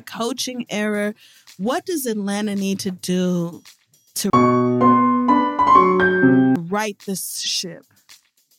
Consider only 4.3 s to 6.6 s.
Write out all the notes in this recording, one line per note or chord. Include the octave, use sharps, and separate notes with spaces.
B2 C#6
B3 C6
D4 B5
B5
C6
F#3 C#6
G6
C3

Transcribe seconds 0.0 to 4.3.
coaching error? What does Atlanta need to do to